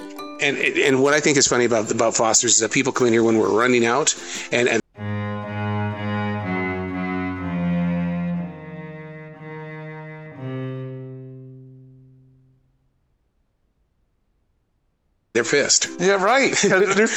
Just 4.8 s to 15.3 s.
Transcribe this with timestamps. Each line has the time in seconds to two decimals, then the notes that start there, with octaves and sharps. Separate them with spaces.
4.97 G#2 G#3
5.46 G#2 G#3
5.95 G#2 G#3
6.44 F#2 F#3
6.92 F#2 F#3
7.41 F2 F3
8.39 D#3
9.38 D#3
10.35 C3